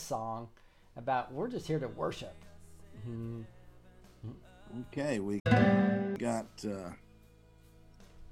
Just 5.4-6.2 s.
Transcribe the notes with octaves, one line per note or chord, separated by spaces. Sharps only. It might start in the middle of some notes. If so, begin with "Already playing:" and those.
E3
B3
G3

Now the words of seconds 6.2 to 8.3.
got uh